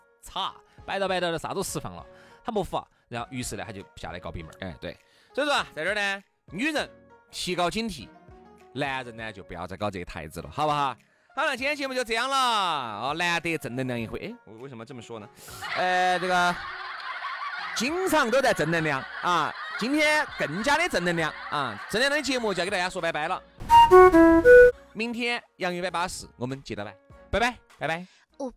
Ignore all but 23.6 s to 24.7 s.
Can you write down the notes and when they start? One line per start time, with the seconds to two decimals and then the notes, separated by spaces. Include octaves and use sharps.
23.70 A#5
23.91 F#4
24.13 E4
24.44 B4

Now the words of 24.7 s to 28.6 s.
明天洋芋摆巴士，我们接着来，拜拜，拜拜。